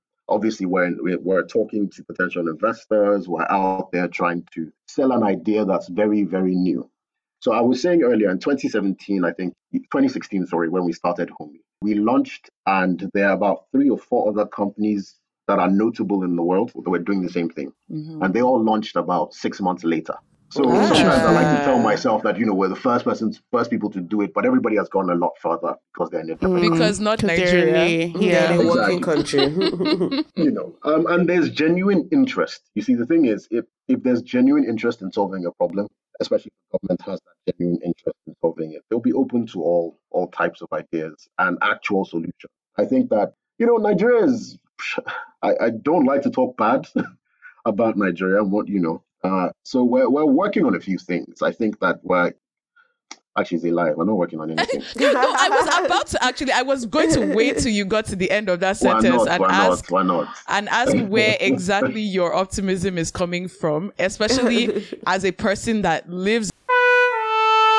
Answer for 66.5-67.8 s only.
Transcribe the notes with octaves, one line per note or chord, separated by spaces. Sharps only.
B4
A4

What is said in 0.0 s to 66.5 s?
Obviously, we're, we're, we're talking to potential investors, we're out there trying to sell an idea that's very, very new. So I was saying earlier in 2017, I think 2016, sorry, when we started Hommie, we launched, and there are about three or four other companies that are notable in the world that were doing the same thing, Mhm. and they all launched about six months later. So Ah. sometimes I like to tell myself that you know we're the first persons, first people to do it, but everybody has gone a lot further because they're in a different Because not 'Cause they're Nigeria. in yeah, yeah. in a working country. you know um, and there's genuine interest you see the thing is if if there's genuine interest in solving a problem especially if the government has that genuine interest in solving it they'll be open to all all types of ideas and actual solutions I think that, you know, Nigeria is, I, I don't like to talk bad about Nigeria, what, you know, uh, so we're, we're working on a few things. I think that we're Actually, it's a lie. We're not working on anything. no, I was about to actually. I was going to wait till you got to the end of that why sentence not? and Why ask not? Why not? and ask where exactly your optimism is coming from, especially as a person that lives